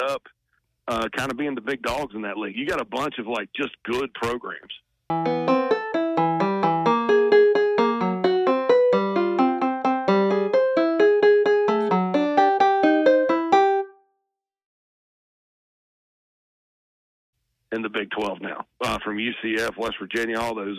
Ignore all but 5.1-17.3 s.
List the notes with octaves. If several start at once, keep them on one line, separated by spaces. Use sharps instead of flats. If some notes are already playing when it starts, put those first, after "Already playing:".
Already playing: E3
B3
C4
A4
E4
E3
G3
E3
A#3
G#4
G#4
G#4
A#3
F#3
F#4
C4
B4
G3
F4
C4
C4
C4
G3
G#4
C5
E4
G#4
G#4
G#4
A3
F#3
D4
G4
G4
D#4
C5
E4
G4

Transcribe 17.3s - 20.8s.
in the Big 12 now, uh, from UCF, West Virginia, all those.